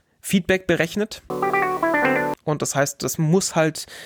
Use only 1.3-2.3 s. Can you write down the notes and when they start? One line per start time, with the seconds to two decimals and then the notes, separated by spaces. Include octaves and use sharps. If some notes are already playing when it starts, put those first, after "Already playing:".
Already playing: D3 F#3 B3
1.42 G4
1.53 G4
1.62 F#4
1.83 E4
1.94 D4
2.02 D3 F#3 B3 C4
2.16 D4